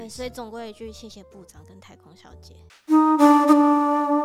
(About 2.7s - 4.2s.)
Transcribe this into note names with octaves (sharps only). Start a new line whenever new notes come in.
D#4
D4
D#4
D4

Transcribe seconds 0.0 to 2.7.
对，所以总归一句，谢谢部长跟太空小姐。